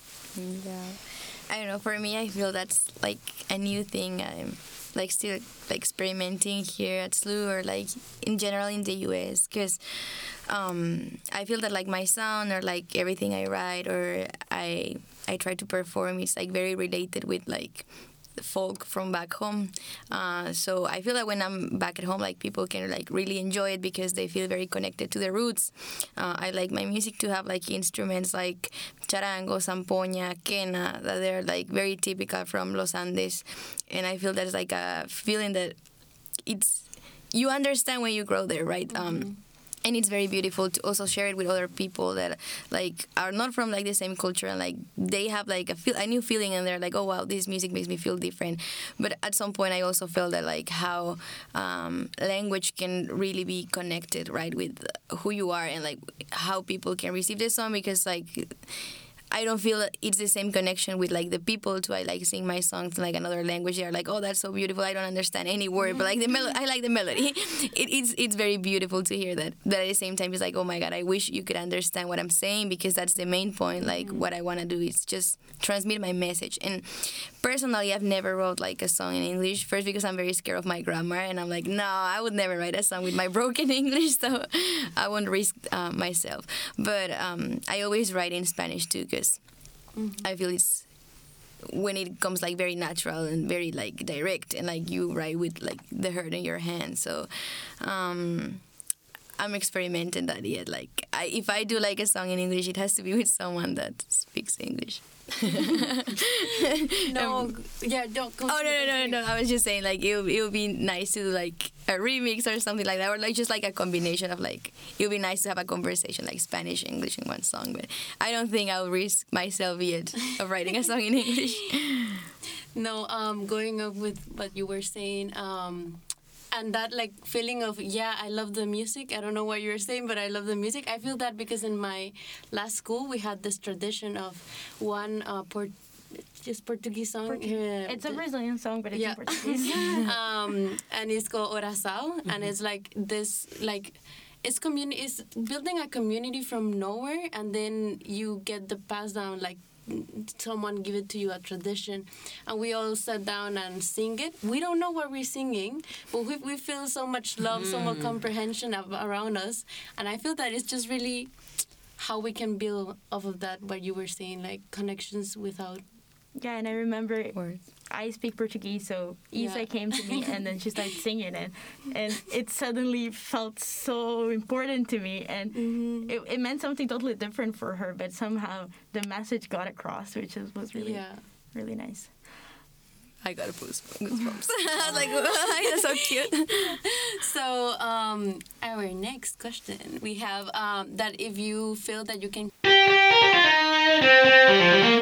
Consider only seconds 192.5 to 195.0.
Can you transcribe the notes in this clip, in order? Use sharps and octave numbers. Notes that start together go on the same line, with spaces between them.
G4
G4
A#4
G4
F4
D#4
C4
C4
G3
F3
G3
A#3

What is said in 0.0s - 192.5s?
Yeah. I don't know. For me, I feel that's like a new thing. I'm like still like experimenting here at SLU or like in general in the US because um, I feel that like my sound or like everything I write or I I try to perform is like very related with like folk from back home. Uh, so I feel that when I'm back at home, like people can like really enjoy it because they feel very connected to their roots. Uh, I like my music to have like instruments like charango, zampoña, quena, that they're like very typical from Los Andes, and I feel that's like a feeling that it's you understand when you grow there, right? Um, and it's very beautiful to also share it with other people that like are not from like the same culture and like they have like a feel a new feeling and they're like oh wow this music makes me feel different. But at some point i also felt that like how um, language can really be connected right with who you are and like how people can receive this song because like I don't feel it's the same connection with like the people to I like sing my songs in like another language. They're like, oh, that's so beautiful. I don't understand any word, but like the melo- I like the melody. It, it's it's very beautiful to hear that. But at the same time, it's like, oh my god, I wish you could understand what I'm saying because that's the main point. Like what I want to do is just transmit my message. And personally, I've never wrote like a song in English. First because I'm very scared of my grammar, and I'm like, no, I would never write a song with my broken English, so I won't risk uh, myself. But um, I always write in Spanish too because I feel it's when it comes like very natural and very like direct and like you write with like the heart in your hand. So um, I'm experimenting that yet. Like I, if I do like a song in English, it has to be with someone that speaks English. No, yeah, don't. Oh no no no no! I was just saying like it would, it would be nice to do like a remix or something like that, or like just like a combination of like it would be nice to have a conversation like Spanish English in one song. But I don't think I'll risk myself yet of writing a song in English. No, um, going up with what you were saying, um, and that like feeling of yeah, I love the music. I don't know what you were saying, but I love the music. I feel that because in my last school we had this tradition of one uh, port, just Portuguese song. It's a Brazilian song, but it's Yeah. in Portuguese. um, and it's called Oração, and it's like this like. It's community. It's building a community from nowhere, and then you get the pass down like someone give it to you a tradition and we all sat down and sing it. We don't know what we're singing but we, we feel so much love so much hmm. comprehension ab- around us and i feel that it's just really how we can build off of that what you were saying like connections without yeah, and I remember Words. I speak Portuguese, so Isa Yeah. came to me and then she started singing it, and it suddenly felt so important to me, and Mm-hmm. it, it meant something totally different for her, but somehow the message got across, which is, was really yeah really nice. I got a goosebumps. goosebumps. I was like, that's so cute. So um, our next question we have um, that if you feel that you can